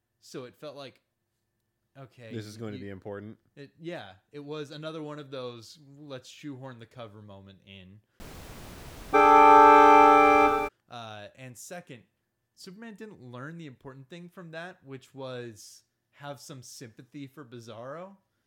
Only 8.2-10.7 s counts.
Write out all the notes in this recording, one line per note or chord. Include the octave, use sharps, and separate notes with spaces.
D4 G#4 A4 G5 D6